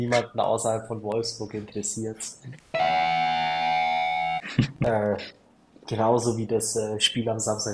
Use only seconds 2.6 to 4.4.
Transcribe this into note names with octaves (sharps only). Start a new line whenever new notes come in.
E5 F#5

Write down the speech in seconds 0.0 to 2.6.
Niemanden außerhalb von Wolfsburg interessiert.